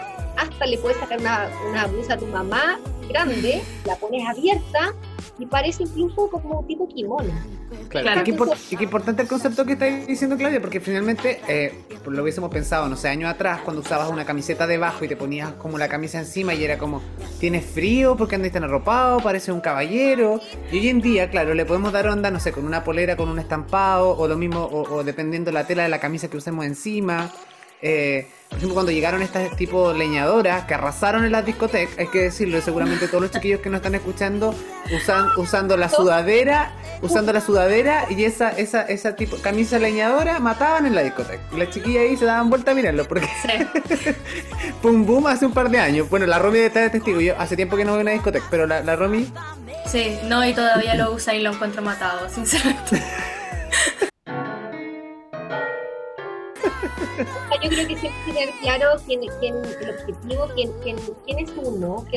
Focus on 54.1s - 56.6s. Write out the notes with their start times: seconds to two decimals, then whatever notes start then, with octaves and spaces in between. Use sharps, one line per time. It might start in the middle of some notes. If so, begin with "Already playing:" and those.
54.26 F2 A2 C#3 F#3 B3 A5
54.45 F3 G#3 A3
54.72 D#4
55.33 E2 D#5
55.50 A#4 B4 D5 D#5 G5 A5
56.18 F4 G4 C#5